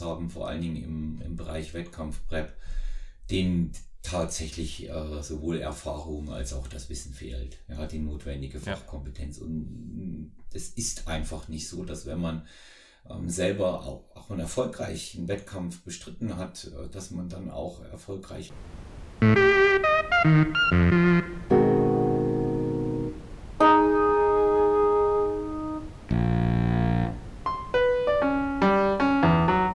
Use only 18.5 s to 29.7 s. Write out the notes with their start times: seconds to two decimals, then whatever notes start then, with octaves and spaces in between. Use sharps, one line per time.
19.22 A2
19.36 G4
19.84 D#5
20.12 F5
20.25 D#3
20.55 F6
20.72 F2
20.92 F3
21.50 B2 D#3 G#3 C4 F#4
23.60 D#4 G#4
26.11 A#1
27.46 C6
27.74 B4
28.07 D5
28.22 C#4
28.62 G3
29.00 C#4
29.23 E2
29.48 F#3